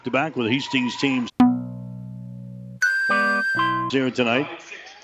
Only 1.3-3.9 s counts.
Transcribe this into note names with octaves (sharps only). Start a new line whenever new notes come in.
B1 B3
F#6 G6
G#3 B3 D5
B1 E4 C6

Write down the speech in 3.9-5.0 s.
here tonight.